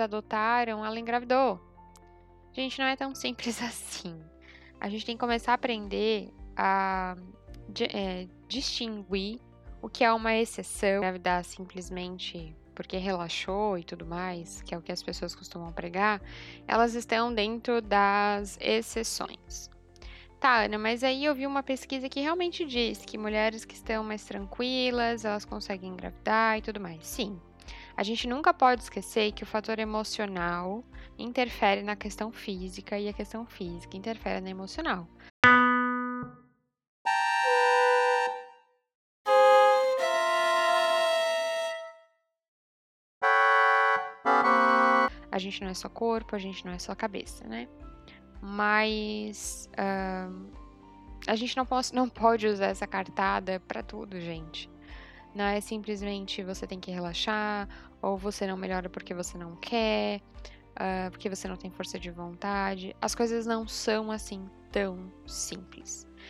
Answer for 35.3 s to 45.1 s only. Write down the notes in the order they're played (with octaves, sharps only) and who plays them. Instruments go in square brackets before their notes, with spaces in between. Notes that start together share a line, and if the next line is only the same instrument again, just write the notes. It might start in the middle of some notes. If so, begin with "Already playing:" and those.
[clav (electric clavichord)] B3
[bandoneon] G5 A5 A#5
[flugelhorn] B4
[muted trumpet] G#4 [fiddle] C5
[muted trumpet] F4 [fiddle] E5 A#5
[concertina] A4 C#5 F#5 G5 B5
B3 C#4 G4 A4 F5 B5
A#3 C4 G4 B5 C#6 F#6